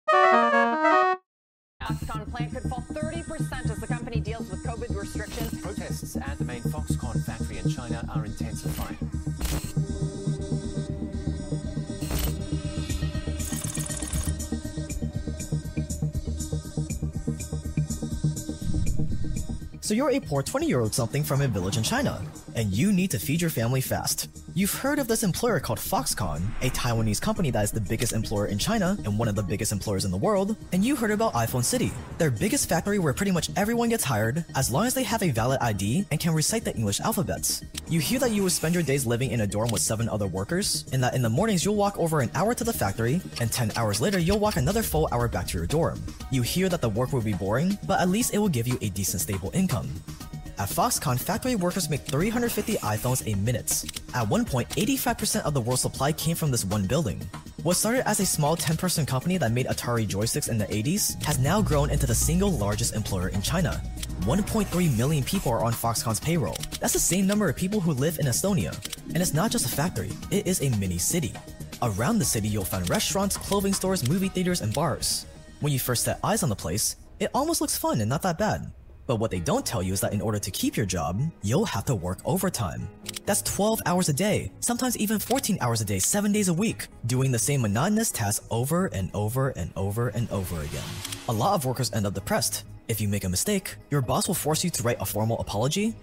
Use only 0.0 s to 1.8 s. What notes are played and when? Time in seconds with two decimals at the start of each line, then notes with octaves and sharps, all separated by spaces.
0.08 D#5
0.13 F#4 D5
0.23 E5
0.32 A#3 D#5
0.42 D5
0.52 A#3 C#5
0.72 D#4
0.84 E5
0.90 F#4 D#5